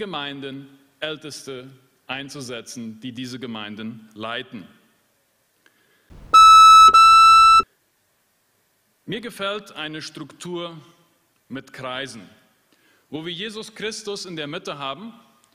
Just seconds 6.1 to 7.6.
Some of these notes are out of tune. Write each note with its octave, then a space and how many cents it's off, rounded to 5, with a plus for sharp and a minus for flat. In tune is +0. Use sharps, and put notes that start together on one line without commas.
E6 -15
E6 +10